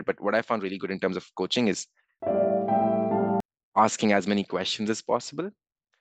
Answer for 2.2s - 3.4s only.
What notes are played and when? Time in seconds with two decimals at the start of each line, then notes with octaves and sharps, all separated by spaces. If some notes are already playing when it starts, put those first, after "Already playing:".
2.22 E5
2.26 A2 G3 D5 F5
2.68 A2 G3 E5 G5
3.11 A2 G3 F5 A5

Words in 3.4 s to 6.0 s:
asking as many questions as possible